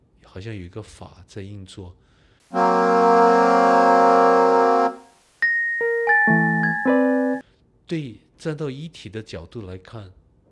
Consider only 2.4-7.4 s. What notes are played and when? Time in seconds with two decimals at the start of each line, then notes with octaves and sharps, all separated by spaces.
2.53 F#3 A#3 C4
5.42 A#6
5.81 A#4
6.07 G#5 A6
6.27 E3 A3
6.63 G#6
6.86 C4 B4 D5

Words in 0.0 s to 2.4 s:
好像有一个法在运作。